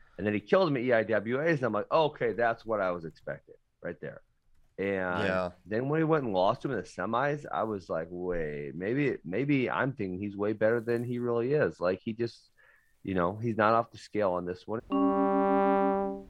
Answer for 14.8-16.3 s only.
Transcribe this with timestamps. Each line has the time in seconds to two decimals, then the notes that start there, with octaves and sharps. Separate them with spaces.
14.92 G3 C#4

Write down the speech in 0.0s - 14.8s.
and then he killed him at EIWAs, and I'm like, okay, that's what I was expecting right there. And Yeah. then when he went and lost to him in the semis, I was like, wait, maybe maybe I'm thinking he's way better than he really is. Like he just, you know, he's not off the scale on this one.